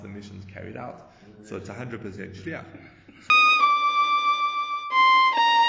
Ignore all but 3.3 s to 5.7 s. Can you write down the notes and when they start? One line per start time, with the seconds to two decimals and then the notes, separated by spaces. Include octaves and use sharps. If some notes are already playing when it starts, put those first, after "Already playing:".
Already playing: D#6
3.63 D6
4.92 C6
5.35 A#5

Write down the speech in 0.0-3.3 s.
the mission's carried out. So it's 100% shliach. It's